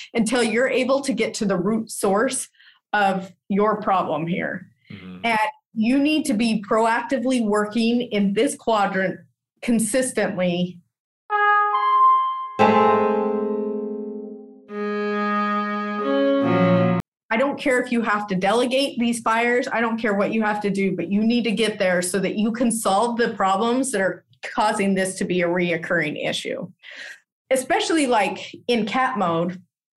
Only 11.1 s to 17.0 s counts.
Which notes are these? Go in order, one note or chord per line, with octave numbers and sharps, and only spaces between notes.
G#4
C6
G#3 A3 C4
G#3
C#4
A#2 F3 F#3